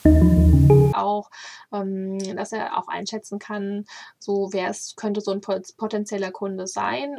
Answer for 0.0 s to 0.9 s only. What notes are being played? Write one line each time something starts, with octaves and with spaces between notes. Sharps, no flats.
D#2 D#4
F3
D#2
C#3
G#4